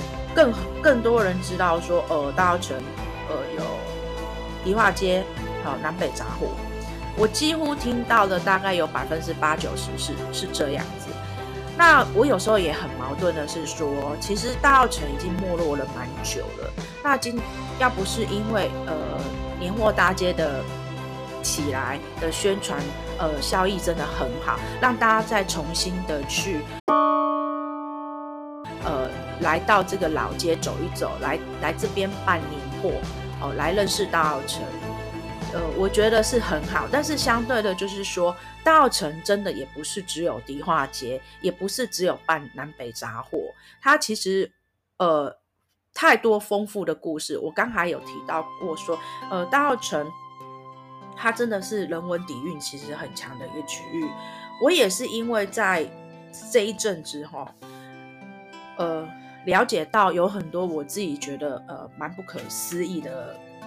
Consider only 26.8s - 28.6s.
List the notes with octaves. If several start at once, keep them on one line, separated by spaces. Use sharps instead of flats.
D4 D5 D#5 C#6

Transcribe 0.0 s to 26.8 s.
更更多人知道说，呃，大稻城呃有迪化街，好南北杂货。我几乎听到的大概有百分之八九十是是这样子。那我有时候也很矛盾的是说，其实大澳城已经没落了蛮久了。那今要不是因为呃年货大街的起来的宣传。呃，效益真的很好，让大家再重新的去